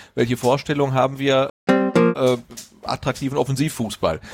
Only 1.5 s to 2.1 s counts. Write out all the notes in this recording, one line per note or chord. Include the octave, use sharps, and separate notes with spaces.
G3 C4
F3 A#3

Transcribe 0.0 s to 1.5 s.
Welche Vorstellungen haben wir?